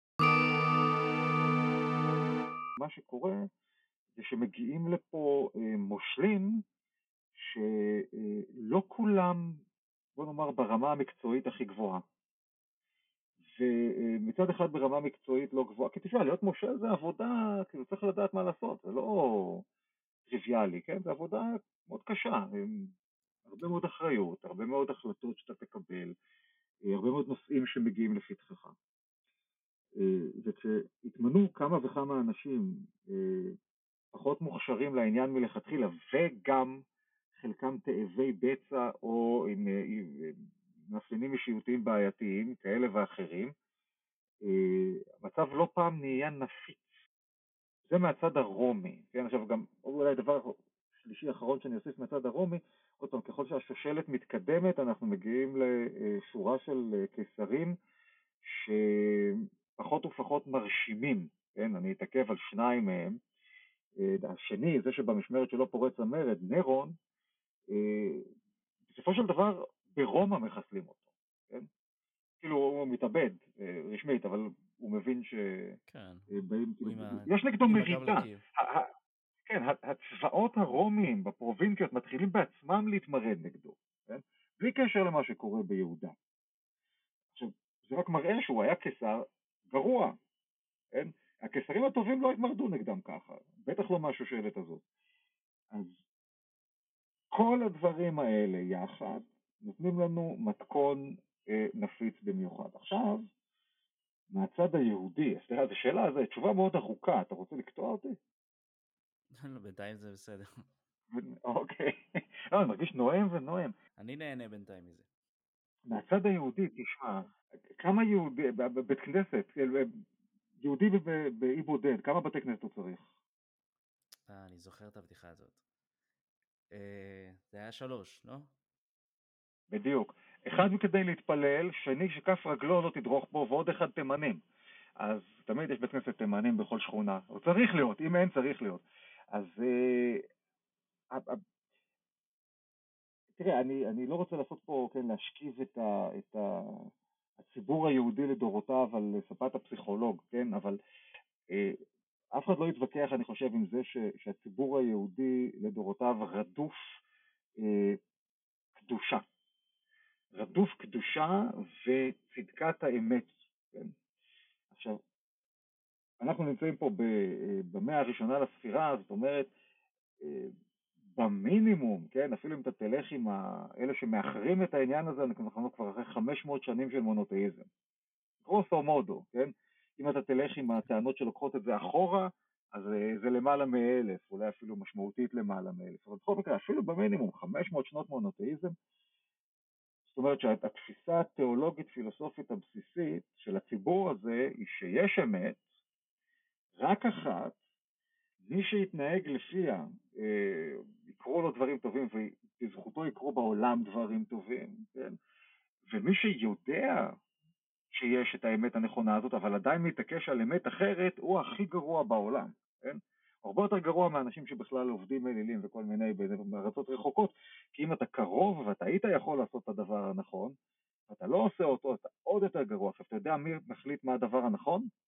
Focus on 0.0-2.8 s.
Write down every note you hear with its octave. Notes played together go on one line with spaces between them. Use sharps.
D#3 B3 A4 D6 D#6 D7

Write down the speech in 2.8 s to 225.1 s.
מה שקורה זה שמגיעים לפה אה, מושלים שלא כולם, בוא נאמר, ברמה המקצועית הכי גבוהה. ומצד אחד ברמה מקצועית לא גבוהה, כי תשמע, להיות מושל זה עבודה, כאילו צריך לדעת מה לעשות, זה לא טריוויאלי, כן? זה עבודה מאוד קשה, הרבה מאוד אחריות, הרבה מאוד החלטות שאתה תקבל, הרבה מאוד נושאים שמגיעים לפתחך. אה, וכשהתמנו כמה וכמה אנשים אה, פחות מוכשרים לעניין מלכתחילה, וגם חלקם תאבי בצע או עם אה, מאפיינים אישיותיים בעייתיים כאלה ואחרים, המצב לא פעם נהיה נפיץ. זה מהצד הרומי, כן, עכשיו גם אולי דבר שלישי אחרון שאני אוסיף מהצד הרומי, עוד פעם, ככל שהשושלת מתקדמת אנחנו מגיעים לשורה של קיסרים ש... פחות ופחות מרשימים, כן, אני אתעכב על שניים מהם. אה, השני, זה שבמשמרת שלו פורץ המרד, נירון, בסופו של דבר ברומא מחסלים אותו, כן? כאילו הוא מתאבד רשמית, אבל הוא מבין ש... כן. כאילו, יש נגדו מרידה. כן, הצבאות הרומיים בפרובינציות מתחילים בעצמם להתמרד נגדו, כן? בלי קשר למה שקורה ביהודה. עכשיו, זה רק מראה שהוא היה קיסר גרוע, כן? הקיסרים הטובים לא התמרדו נגדם ככה, בטח לא מהשושלת הזאת. אז כל הדברים האלה יחד נותנים לנו מתכון אה, נפיץ במיוחד. עכשיו, מהצד היהודי, סליחה, זו שאלה, זו תשובה מאוד ארוכה, אתה רוצה לקטוע אותי? לא, בינתיים זה בסדר. אוקיי, לא, אני מרגיש נואם ונואם. אני נהנה בינתיים מזה. מהצד היהודי, תשמע, כמה יהודי, בבית כנסת, יהודי באי בודד, כמה בתי כנסת הוא צריך? אה, אני זוכר את הבדיחה הזאת. אה, זה היה שלוש, לא? בדיוק. אחד כדי להתפלל, שני שכף רגלו לא תדרוך בו, ועוד אחד תימנים. אז תמיד יש בית כנסת תימנים בכל שכונה. הוא צריך להיות, אם אין צריך להיות. אז אה, תראה, אני, אני לא רוצה לעשות פה, כן, להשכיב את, ה, את ה, הציבור היהודי לדורותיו על ספת הפסיכולוג, כן, אבל אה, אף אחד לא יתווכח, אני חושב, עם זה ש, שהציבור היהודי לדורותיו רדוף אה, קדושה. רדוף קדושה וצדקת האמת. כן? עכשיו, אנחנו נמצאים פה אה, במאה הראשונה לספירה, זאת אומרת, אה, במינימום, כן, אפילו אם אתה תלך עם אלה שמאחרים את העניין הזה, אנחנו כבר אחרי 500 שנים של מונותאיזם. גרוסו מודו, כן? אם אתה תלך עם הטענות שלוקחות את זה אחורה, אז אה, זה למעלה מאלף, אולי אפילו משמעותית למעלה מאלף. אבל בכל מקרה, אפילו במינימום 500 שנות מונותאיזם, זאת אומרת שהתפיסה התיאולוגית פילוסופית הבסיסית של הציבור הזה היא שיש אמת, רק אחת, מי שיתנהג לפיה, אה, יקרו לו דברים טובים ובזכותו יקרו בעולם דברים טובים, כן? ומי שיודע שיש את האמת הנכונה הזאת, אבל עדיין מתעקש על אמת אחרת, הוא הכי גרוע בעולם, כן? הרבה יותר גרוע מאנשים שבכלל עובדים אלילים וכל מיני בארצות רחוקות, כי אם אתה קרוב ואתה היית יכול לעשות את הדבר הנכון, אתה לא עושה אותו, אתה עוד יותר גרוע. עכשיו, אתה יודע מי מחליט מה הדבר הנכון?